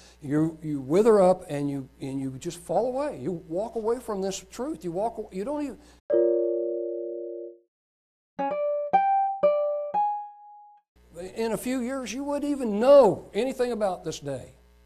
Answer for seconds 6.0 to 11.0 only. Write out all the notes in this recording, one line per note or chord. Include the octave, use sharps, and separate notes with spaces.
F4 A#4 C#5 D5
C#4
D5
G5
D5
G#5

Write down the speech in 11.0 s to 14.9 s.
in a few years, you wouldn't even know anything about this day.